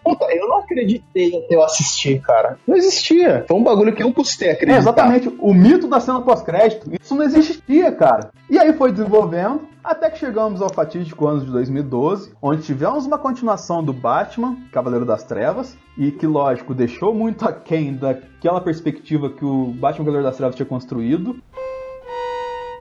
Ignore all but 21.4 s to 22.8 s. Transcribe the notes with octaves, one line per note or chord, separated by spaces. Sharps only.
C5
B4 A#5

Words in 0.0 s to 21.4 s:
Puta, eu não acreditei até eu assistir, cara. Não existia. Foi um bagulho que eu custei É, acreditar. exatamente. O mito da cena pós-crédito, isso não existia, cara. E aí foi desenvolvendo, até que chegamos ao fatídico ano de 2012, onde tivemos uma continuação do Batman, Cavaleiro das Trevas, e que, lógico, deixou muito aquém daquela perspectiva que o Batman Cavaleiro das Trevas tinha construído.